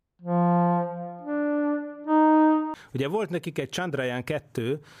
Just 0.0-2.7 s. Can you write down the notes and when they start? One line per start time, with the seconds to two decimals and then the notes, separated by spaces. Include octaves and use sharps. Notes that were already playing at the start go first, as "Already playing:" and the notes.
0.22 F3
1.21 D4
2.07 D#4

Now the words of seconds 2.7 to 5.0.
Ugye volt nekik egy Chandrayaan 2,